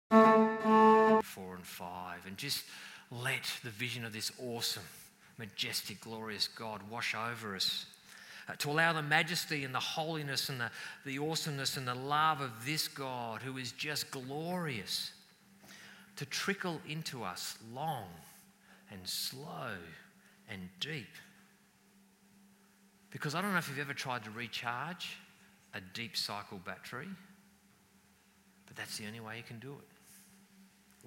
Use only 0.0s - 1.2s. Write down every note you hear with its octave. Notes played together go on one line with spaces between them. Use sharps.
A3
A3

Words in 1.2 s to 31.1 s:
4 and 5 and just let the vision of this awesome, majestic, glorious God wash over us. Uh, to allow the majesty and the holiness and the, the awesomeness and the love of this God who is just glorious to trickle into us long and slow and deep because I don't know if you've ever tried to recharge a deep cycle battery, but that's the only way you can do it.